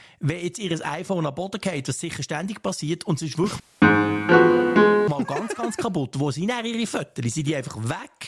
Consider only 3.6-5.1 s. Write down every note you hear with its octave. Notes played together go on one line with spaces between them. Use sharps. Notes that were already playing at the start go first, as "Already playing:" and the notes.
G#2
F3 B3 F#4
G#3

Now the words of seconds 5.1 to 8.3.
mal ganz, ganz kaputt, wo sind ihre Fotos? Sind die einfach weg?